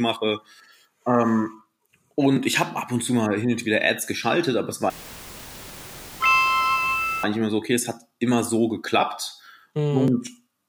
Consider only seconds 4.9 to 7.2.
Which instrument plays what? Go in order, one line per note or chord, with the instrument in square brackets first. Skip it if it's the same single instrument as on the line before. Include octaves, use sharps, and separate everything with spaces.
[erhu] C6 [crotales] E6 C7 E7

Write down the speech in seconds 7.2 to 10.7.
eigentlich immer so, okay, es hat immer so geklappt. Mhm. Und